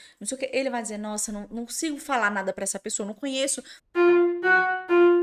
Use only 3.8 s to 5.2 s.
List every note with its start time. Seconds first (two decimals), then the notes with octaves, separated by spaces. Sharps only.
3.95 F4
4.43 F#4
4.89 F4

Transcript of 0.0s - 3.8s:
não sei o que. Ele vai dizer, nossa, não, não consigo falar nada para essa pessoa, não conheço.